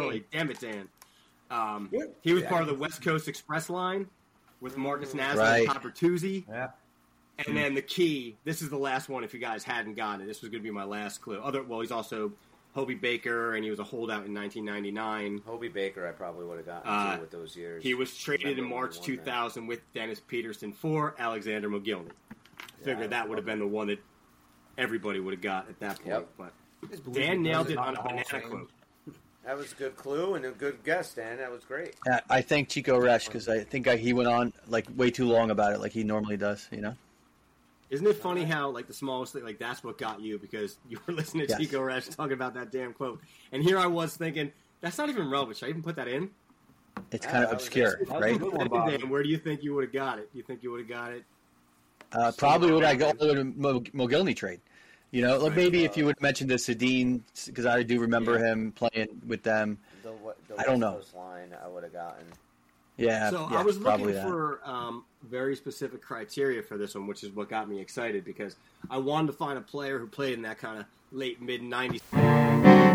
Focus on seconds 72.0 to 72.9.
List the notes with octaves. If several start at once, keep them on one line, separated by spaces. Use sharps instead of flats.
A#2 D3
D3 F#3 G3 C4 D4 F#4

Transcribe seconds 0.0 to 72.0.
early. Damn it, Dan. Um, Yeah. he was Yeah. part of the West Coast Express line with Markus Naslund Right. and Bertuzzi. Yeah. And then the key, this is the last one if you guys hadn't gotten it. This was going to be my last clue. Other Well, he's also Hobey Baker, and he was a holdout in 1999. Hobey Baker, I probably would have gotten Uh, too with those years. He was traded in Remember when he March won that. 2000 with Denis Pederson for Alexander Mogilny. Figured Yeah, that would have been the one that everybody would have got at that point. Yep. But Dan nailed it on a banana Fame. quote. That was a good clue and a good guess, Dan. That was great. Yeah, I thank Chico Resch because I think I, he went on like way too long about it, like he normally does. You know. Isn't it funny how like the smallest thing, like that's what got you because you were listening to Yes. Chico Resch talking about that damn quote, and here I was thinking that's not even relevant. Should I even put that in? It's Yeah, kind of obscure, was right? a one, where do you think you would have got it? Do you think you would have got it? Uh, probably would I go to the Mo- Mogilny trade. You know, like maybe if you would mention the Sedin, because I do remember Yeah. him playing with them. The, the I don't know. Line, I would have gotten. Yeah, so yeah, I was probably looking that. for um, very specific criteria for this one, which is what got me excited because I wanted to find a player who played in that kind of late mid '90s